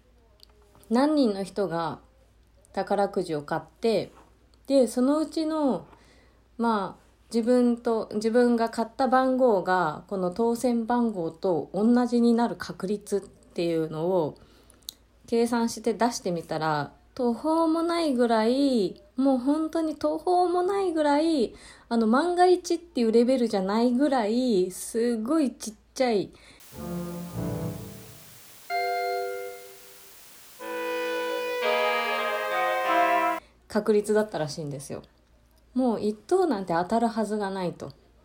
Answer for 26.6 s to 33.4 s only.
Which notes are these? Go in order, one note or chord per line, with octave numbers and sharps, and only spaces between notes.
D2 F3
A#1 E2 G2 B2 D3 E3
G4 B4 F5
A2 B4
A#3 G#4 D#5
C5
F3 D#5 F#5
G3 E4 F5 C6